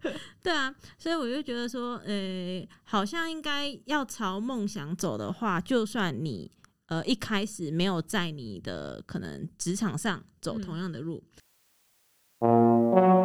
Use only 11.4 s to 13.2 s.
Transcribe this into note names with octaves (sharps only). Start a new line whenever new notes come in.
A#2
F#3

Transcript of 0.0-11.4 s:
对啊，所以我就觉得说，呃，好像应该要朝梦想走的话，就算你呃一开始没有在你的可能职场上走嗯同样的路，